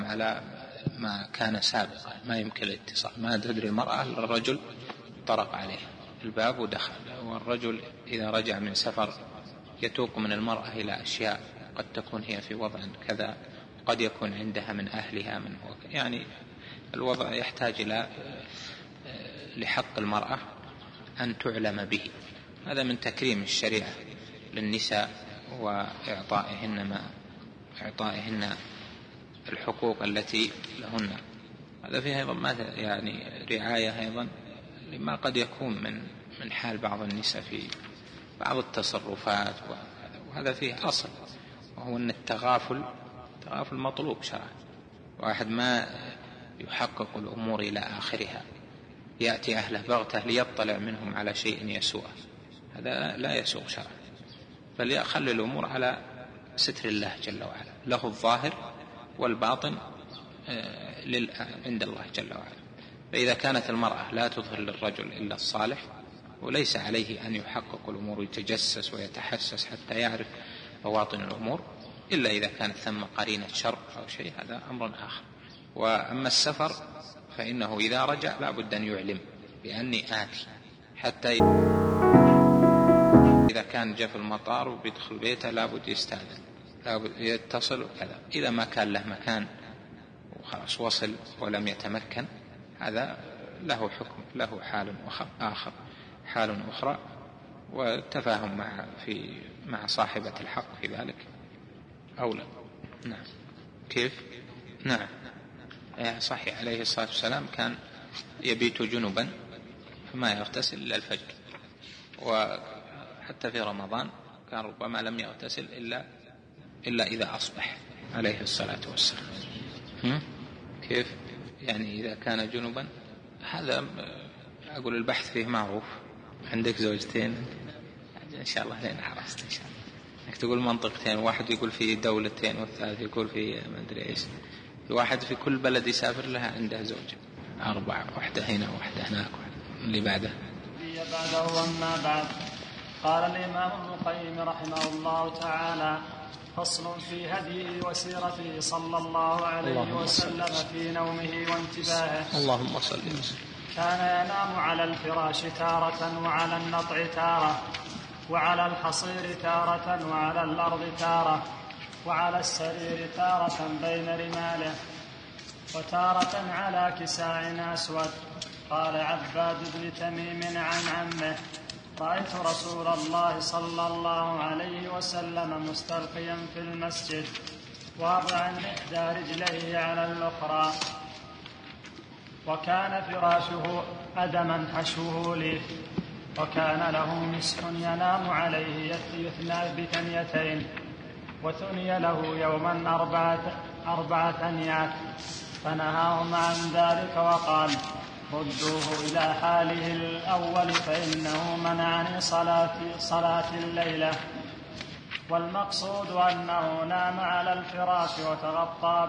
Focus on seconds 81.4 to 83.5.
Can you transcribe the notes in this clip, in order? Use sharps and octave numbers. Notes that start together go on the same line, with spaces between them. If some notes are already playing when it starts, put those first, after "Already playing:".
Already playing: F#2 D#3 A3 G#4
F#4
C#3 F#3 B3 E4
E4
E4
E2 C#3 E3 G#3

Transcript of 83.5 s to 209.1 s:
إذا كان جاء في المطار وبيدخل بيته لا بد يستأذن. يتصل وكذا إذا ما كان له مكان وخلاص وصل ولم يتمكن هذا له حكم له حال آخر حال أخرى والتفاهم مع في مع صاحبة الحق في ذلك أولى. نعم. كيف؟ نعم. صحيح عليه الصلاة والسلام كان يبيت جنبا فما يغتسل إلا الفجر. وحتى في رمضان كان ربما لم يغتسل إلا إلا إذا أصبح عليه الصلاة والسلام. كيف؟ يعني إذا كان جنبا. هذا أقول البحث فيه معروف. عندك زوجتين؟ إن شاء الله لين عرست إن شاء الله. إنك تقول منطقتين. واحد يقول في دولتين والثالث يقول في ما أدري إيش. في واحد في كل بلد يسافر لها عنده زوجة. أربعة واحدة هنا واحدة هناك اللي بعده. بعده أما بعد. قال الإمام ابن القيم رحمه الله تعالى فصل في هديه وسيرته صلى الله عليه وسلم. في نومه وانتباهه. اللهم صل وسلم. كان ينام على الفراش تارة وعلى النطع تارة وعلى الحصير تارة وعلى الأرض تارة وعلى السرير تارة بين رماله. وتارة على كساء أسود. قال عباد بن تميم عن عمه رأيت رسول الله صلى الله عليه وسلم مستلقيا في المسجد واضعا إحدى رجليه على الأخرى. وكان فراشه أدما حشوه ليف وكان له مسح ينام عليه يثنى بثنيتين وثني له يوما أربعة, أربعة أنيات فنهاهم عن ذلك وقال ردوه إلى حاله الأول فإنه منعني صلاة, صلاة الليلة. والمقصود أنه نام على الفراش وتغطى